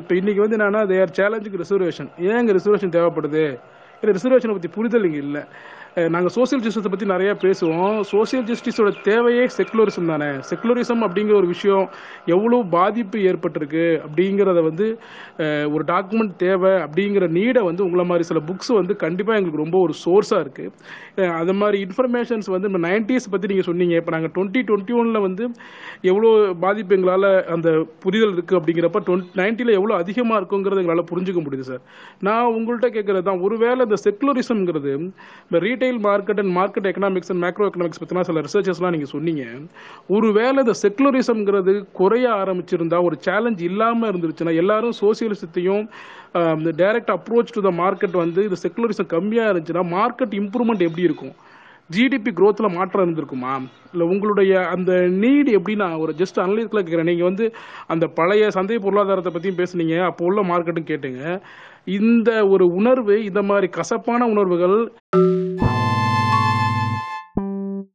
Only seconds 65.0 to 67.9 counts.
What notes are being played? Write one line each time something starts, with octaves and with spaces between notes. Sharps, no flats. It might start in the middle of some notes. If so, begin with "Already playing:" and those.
F3 F#4
G#2 B2 A#3 A5 C6
C#6
G3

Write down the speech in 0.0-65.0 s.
இப்போ இன்றைக்கி வந்து என்னன்னா தேர் சேலஞ்சுக்கு ரிசர்வேஷன் ஏன் இங்கே ரிசர்வேஷன் தேவைப்படுது? இல்லை ரிசர்வேஷனை பற்றி புரிதல் இங்கே இல்லை. நாங்கள் சோசியல் ஜஸ்டிஸை பற்றி நிறைய பேசுவோம். சோசியல் ஜஸ்டிஸோட தேவையே செக்குலரிசம் தானே. செக்குலரிசம் அப்படிங்கிற ஒரு விஷயம் எவ்வளோ பாதிப்பு ஏற்பட்டிருக்கு அப்படிங்கிறத வந்து ஒரு டாக்குமெண்ட் தேவை அப்படிங்கிற நீடை வந்து உங்களை மாதிரி சில புக்ஸ் வந்து கண்டிப்பாக எங்களுக்கு ரொம்ப ஒரு சோர்ஸாக இருக்குது அது மாதிரி இன்ஃபர்மேஷன்ஸ் வந்து நம்ம நைன்டிஸ் பற்றி நீங்கள் சொன்னீங்க. இப்போ நாங்கள் டுவெண்ட்டி டுவெண்ட்டி ஒனில் வந்து எவ்வளோ பாதிப்பு எங்களால் அந்த புரிதல் இருக்குது அப்படிங்கிறப்ப டுவெண்ட் நைன்ட்டியில் எவ்வளோ அதிகமாக இருக்குங்கிறத எங்களால் புரிஞ்சுக்க முடியுது சார் நான் உங்கள்கிட்ட கேட்குறது தான் ஒருவேளை இந்த செக்குலரிசம்ங்கிறது இந்த retail market and market economics and macro economics பற்றினா சில ரிசர்ச்சஸ்லாம் நீங்கள் சொன்னீங்க. ஒருவேளை இந்த செக்குலரிசம்ங்கிறது குறைய ஆரம்பிச்சிருந்தா ஒரு சேலஞ்ச் இல்லாமல் இருந்துருச்சுன்னா எல்லாரும் சோசியலிசத்தையும் இந்த direct approach to the market வந்து இந்த செக்குலரிசம் கம்மியாக இருந்துச்சுன்னா மார்க்கெட் இம்ப்ரூவ்மெண்ட் எப்படி இருக்கும்? ஜிடிபி க்ரோத்தில் மாற்றம் இருந்திருக்குமா? இல்லை உங்களுடைய அந்த நீடு எப்படின்னா ஒரு ஜஸ்ட் அனலிட்டிக்கலாக கேட்குறேன் நீங்கள் வந்து அந்த பழைய சந்தை பொருளாதாரத்தை பற்றியும் பேசுனீங்க அப்போ உள்ள மார்க்கெட்டும் கேட்டுங்க. இந்த ஒரு உணர்வு இந்த மாதிரி கசப்பான உணர்வுகள்